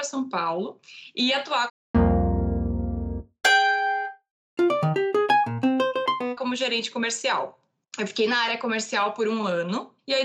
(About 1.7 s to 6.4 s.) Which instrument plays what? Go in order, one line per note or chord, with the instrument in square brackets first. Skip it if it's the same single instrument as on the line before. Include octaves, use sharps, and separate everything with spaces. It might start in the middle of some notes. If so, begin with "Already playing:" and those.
[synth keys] C2 F2 A#3
[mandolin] G#4 G5
[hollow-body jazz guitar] F4
D5
D#3
G4
G#4
G#5
A#2
C4
C5
C5
C6
B3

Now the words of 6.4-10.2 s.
como gerente comercial. Eu fiquei na área comercial por um ano e aí